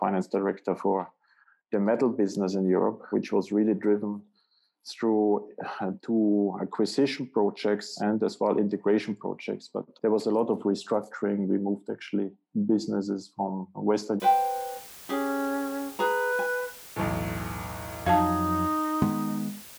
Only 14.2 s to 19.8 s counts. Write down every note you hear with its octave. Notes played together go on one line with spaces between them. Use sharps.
B4 C5 G5
C#4 G4 G#4
G#4 B4 A#5
G#5
B1 E2 A2
F2 F#3 D#4 F5 A5 G#6
D#3 G#3 B3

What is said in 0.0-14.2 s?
finance director for the metal business in Europe, which was really driven through uh, two acquisition projects and as well integration projects. But there was a lot of restructuring. We moved actually businesses from Western